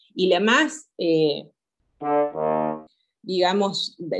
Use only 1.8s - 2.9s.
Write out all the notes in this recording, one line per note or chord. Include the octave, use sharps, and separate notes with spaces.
D3
D#2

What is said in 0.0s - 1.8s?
y la más, eh,